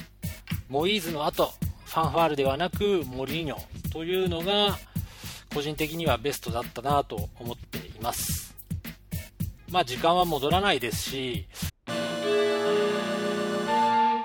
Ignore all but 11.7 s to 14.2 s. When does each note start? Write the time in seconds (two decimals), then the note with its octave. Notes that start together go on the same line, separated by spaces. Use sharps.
11.88 F2 A#2 E3 D5 F#6
12.24 D4 E4 G#4
12.65 F3 G#3
13.68 A#3 A5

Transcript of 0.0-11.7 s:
モイーズの後ファンファールではなくモリーニョというのが個人的にはベストだったなと思っていますまあ時間は戻らないですし、